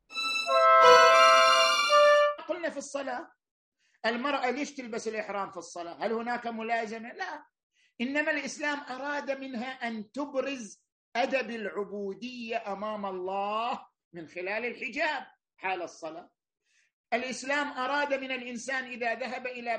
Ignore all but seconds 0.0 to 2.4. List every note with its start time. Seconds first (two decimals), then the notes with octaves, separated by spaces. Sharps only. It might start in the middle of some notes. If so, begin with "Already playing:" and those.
0.14 E6
0.48 C5 E5
0.81 B4 F#6
1.13 D6 F6
1.90 D5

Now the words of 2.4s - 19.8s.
قلنا في الصلاة المرأة ليش تلبس الإحرام في الصلاة؟ هل هناك ملازمة؟ لا إنما الإسلام أراد منها أن تبرز أدب العبودية أمام الله من خلال الحجاب حال الصلاة الإسلام أراد من الإنسان إذا ذهب إلى